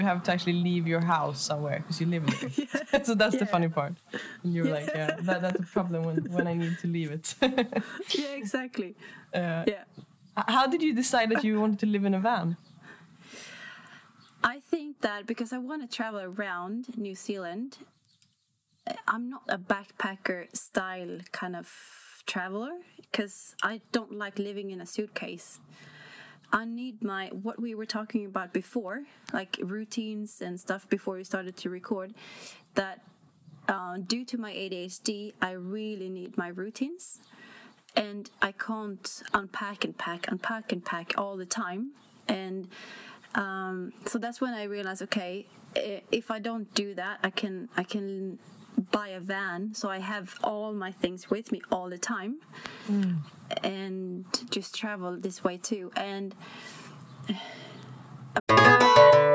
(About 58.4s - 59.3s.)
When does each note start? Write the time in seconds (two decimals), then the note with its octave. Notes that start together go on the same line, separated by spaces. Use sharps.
58.49 A2
58.57 G#4
58.64 B3
58.80 A3 B4
58.96 D3
59.13 D3